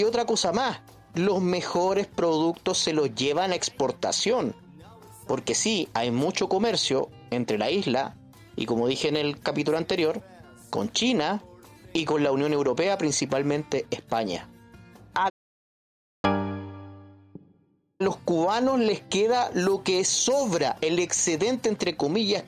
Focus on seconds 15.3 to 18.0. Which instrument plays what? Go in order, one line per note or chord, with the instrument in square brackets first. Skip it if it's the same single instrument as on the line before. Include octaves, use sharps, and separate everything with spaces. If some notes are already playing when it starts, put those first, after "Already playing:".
[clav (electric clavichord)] G2 A#4 D5 G#5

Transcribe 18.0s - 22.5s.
los cubanos les queda lo que sobra, el excedente entre comillas,